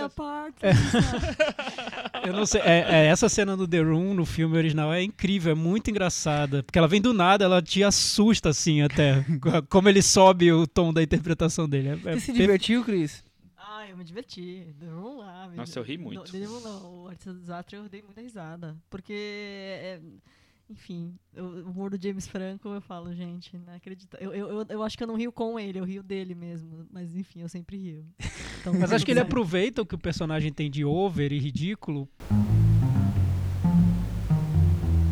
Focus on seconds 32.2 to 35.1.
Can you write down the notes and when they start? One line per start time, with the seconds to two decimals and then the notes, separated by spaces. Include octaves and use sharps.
32.31 G#2
32.49 A1
32.82 C3
32.95 G2
33.16 F#1
33.64 F3
33.78 G#1
34.30 D#3
34.54 F2
34.83 E2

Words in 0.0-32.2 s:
apart. Eu não sei. É, é, essa cena do The Room no filme original é incrível, é muito engraçada. Porque ela vem do nada, ela te assusta, assim, até. Como ele sobe o tom da interpretação dele. É, é Você se divertiu, Cris? Ah, eu me diverti. Vamos lá. me- Nossa, eu ri muito. Não, The Devil não. O Artista do Desastre eu dei muita risada. Porque, é, enfim, o o humor do James Franco, eu falo, gente, não acredita. Eu, eu, eu, eu acho que eu não rio com ele, eu rio dele mesmo. Mas, enfim, eu sempre rio. Então, Mas acho que ele aproveita o que o personagem tem de over e ridículo